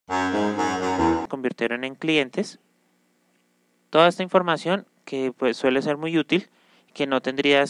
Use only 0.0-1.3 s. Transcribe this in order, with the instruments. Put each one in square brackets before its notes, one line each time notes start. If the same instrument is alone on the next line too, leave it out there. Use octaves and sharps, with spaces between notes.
[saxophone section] F#2
G#2
F#2
F#2
E2